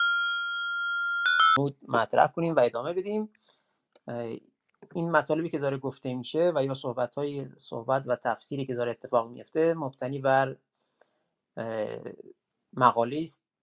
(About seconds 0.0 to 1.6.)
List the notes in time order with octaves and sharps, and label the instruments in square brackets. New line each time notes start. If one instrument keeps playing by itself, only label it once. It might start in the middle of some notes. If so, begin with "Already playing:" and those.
Already playing: [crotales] F6
F#6
E6